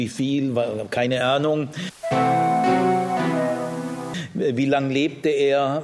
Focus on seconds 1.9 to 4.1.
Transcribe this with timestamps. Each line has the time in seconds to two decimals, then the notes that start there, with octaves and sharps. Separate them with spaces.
2.03 E5
2.11 C3 E3 A3 C4 F#5
2.64 C3 F#3 C4 F#4
3.08 F#5
3.17 C3 E3 B3 E5
3.35 D#5